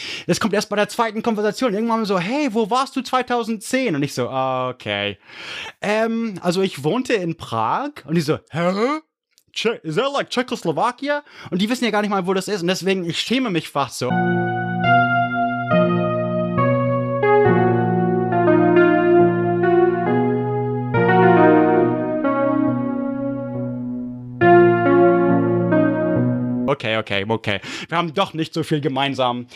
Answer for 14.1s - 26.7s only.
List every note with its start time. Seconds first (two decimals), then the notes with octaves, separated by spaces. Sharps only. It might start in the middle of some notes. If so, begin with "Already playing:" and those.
Already playing: A#2 F3 F#5
14.84 B2 F5
15.71 A#2 F3 D#5
16.57 B2 C#5
17.23 G#4
17.45 A#2 F3 F#4
18.32 A#2 F3 F4
18.47 D#4
18.61 D#4
18.76 F4
19.19 A#2 F3
19.63 F#4
20.06 B2 G#4
20.94 A#2 F3 A#4
21.08 F#4
21.22 F4
21.36 D#4
21.80 B2
22.24 C#4
22.67 B2
23.54 B2
24.41 A#2 F3 F4
24.85 C#4
25.29 A#2 F3
25.72 D#4
26.16 B2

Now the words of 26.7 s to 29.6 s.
Okay, okay, okay. Wir haben doch nicht so viel gemeinsam.